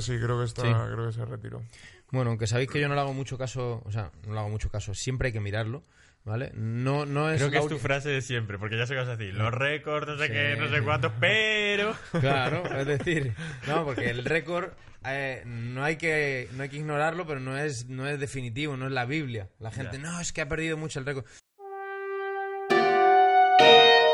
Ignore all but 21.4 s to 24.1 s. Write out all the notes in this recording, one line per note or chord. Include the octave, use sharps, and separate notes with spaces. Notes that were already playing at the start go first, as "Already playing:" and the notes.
G4
F4 G4 D5 F#5
A#4 C5 D#5 F5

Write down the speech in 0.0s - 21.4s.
que sí, creo que está, Sí. creo que se retiró. Bueno, aunque sabéis que yo no le hago mucho caso, o sea, no le hago mucho caso, siempre hay que mirarlo, ¿vale? No, no es Creo que es tu frase de siempre, porque ya sé que vas a decir, los récords, no sé Sí, qué, no sé cuántos, pero... Claro, es decir, no, porque el récord eh, no hay que no hay que ignorarlo, pero no es no es definitivo, no es la Biblia. La gente, no, es que ha perdido mucho el récord.